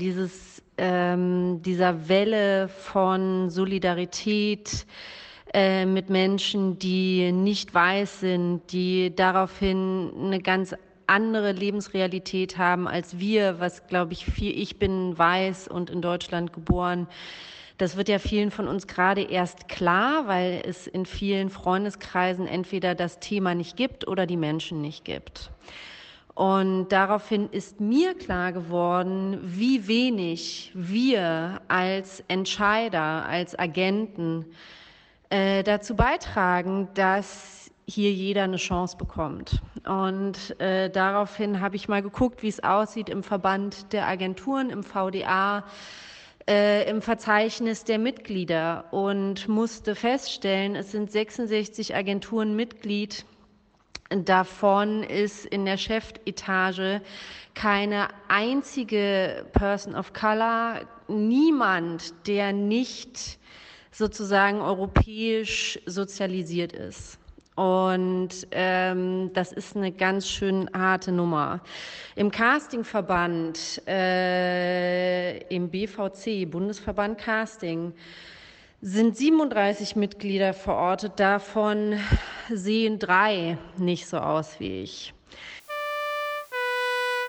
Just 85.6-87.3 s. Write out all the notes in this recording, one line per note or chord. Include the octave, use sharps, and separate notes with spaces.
D5
B4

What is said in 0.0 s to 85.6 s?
dieses, ähm, dieser Welle von Solidarität äh, mit Menschen, die nicht weiß sind, die daraufhin eine ganz andere Lebensrealität haben als wir, was glaube ich viel, ich bin weiß und in Deutschland geboren, das wird ja vielen von uns gerade erst klar, weil es in vielen Freundeskreisen entweder das Thema nicht gibt oder die Menschen nicht gibt. Und daraufhin ist mir klar geworden, wie wenig wir als Entscheider, als Agenten äh, dazu beitragen, dass hier jeder eine Chance bekommt. Und äh, daraufhin habe ich mal geguckt, wie es aussieht im Verband der Agenturen, im VDA, äh, im Verzeichnis der Mitglieder und musste feststellen, es sind 66 Agenturen Mitglied. Davon ist in der Chefetage keine einzige Person of Color, niemand, der nicht sozusagen europäisch sozialisiert ist. Und ähm, das ist eine ganz schön harte Nummer. Im Castingverband, äh, im BVC, Bundesverband Casting, sind 37 Mitglieder verortet. Davon sehen drei nicht so aus wie ich.